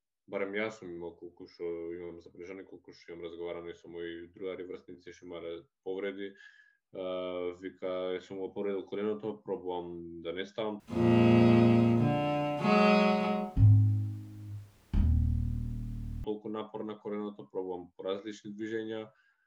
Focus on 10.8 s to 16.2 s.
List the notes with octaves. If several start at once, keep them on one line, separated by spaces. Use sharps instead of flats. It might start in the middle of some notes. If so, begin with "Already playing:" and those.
F2 A#2 G#3
D3
F#3 G#3
G#2 C4
D#1 C4